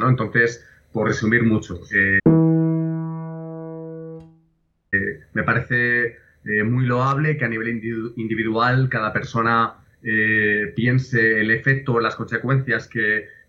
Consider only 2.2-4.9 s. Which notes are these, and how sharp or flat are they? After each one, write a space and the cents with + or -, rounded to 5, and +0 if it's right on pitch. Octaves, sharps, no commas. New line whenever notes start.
E3 -30